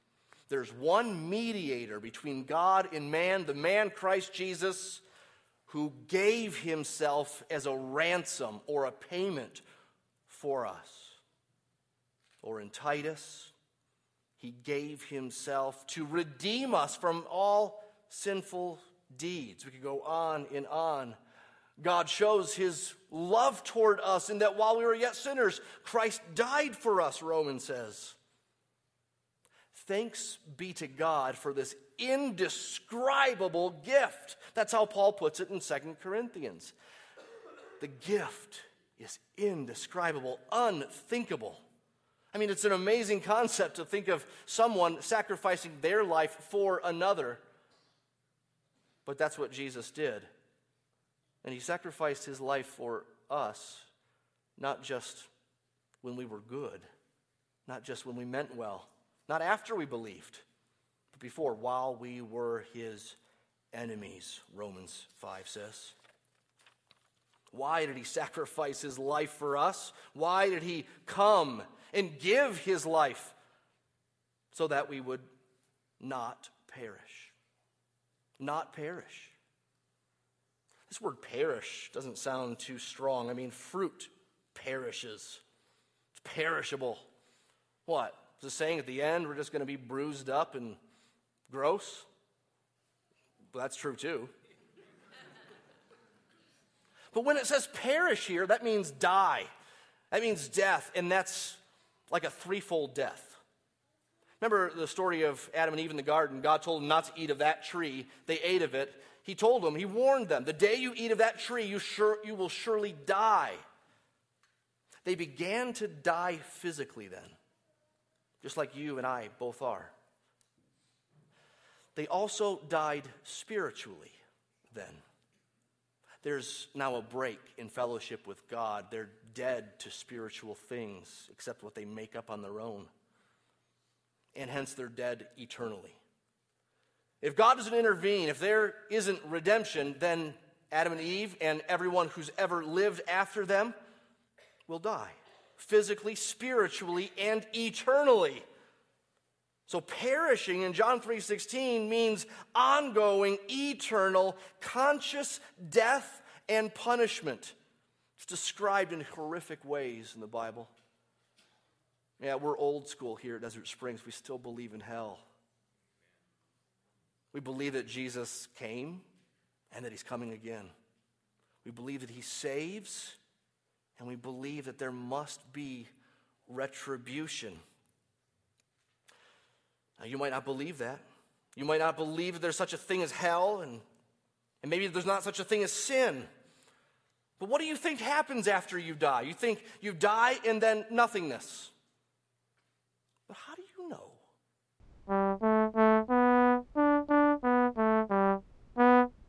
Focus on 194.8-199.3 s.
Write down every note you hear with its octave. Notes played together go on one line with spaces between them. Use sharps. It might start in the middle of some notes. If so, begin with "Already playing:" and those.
G3
A3
A3
B3
D4
D4
B3
A3
G3
B3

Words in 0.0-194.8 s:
there's one mediator between God and man, the man Christ Jesus, who gave himself as a ransom or a payment for us. Or in Titus, he gave himself to redeem us from all sinful deeds. We could go on and on. God shows his love toward us in that while we were yet sinners, Christ died for us, Romans says. Thanks be to God for this indescribable gift. That's how Paul puts it in Second Corinthians. The gift is indescribable, unthinkable. I mean, it's an amazing concept to think of someone sacrificing their life for another. But that's what Jesus did. And he sacrificed his life for us, not just when we were good, not just when we meant well, not after we believed, but before, while we were his enemies, Romans 5 says. Why did he sacrifice his life for us? Why did he come and give his life so that we would not perish? Not perish. This word perish doesn't sound too strong. I mean, fruit perishes, it's perishable. What? Is it saying at the end we're just going to be bruised up and gross? Well, that's true too. But when it says perish here, that means die. That means death, and that's like a threefold death. Remember the story of Adam and Eve in the garden? God told them not to eat of that tree. They ate of it. He told them, He warned them, the day you eat of that tree, you, sure, you will surely die. They began to die physically then, just like you and I both are. They also died spiritually then. There's now a break in fellowship with God. They're dead to spiritual things, except what they make up on their own. And hence they're dead eternally. If God doesn't intervene, if there isn't redemption, then Adam and Eve and everyone who's ever lived after them will die physically, spiritually, and eternally. So perishing in John 3:16 means ongoing, eternal, conscious death and punishment. It's described in horrific ways in the Bible. Yeah, we're old school here at Desert Springs. We still believe in hell. We believe that Jesus came and that he's coming again. We believe that he saves and we believe that there must be retribution. Now, you might not believe that. You might not believe that there's such a thing as hell, and, and maybe there's not such a thing as sin. But what do you think happens after you die? You think you die and then nothingness. But how do you know?